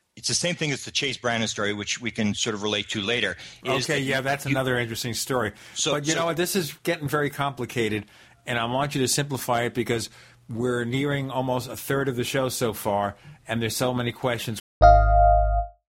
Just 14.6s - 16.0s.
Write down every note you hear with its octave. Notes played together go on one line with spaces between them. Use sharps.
G#1 D#5 F5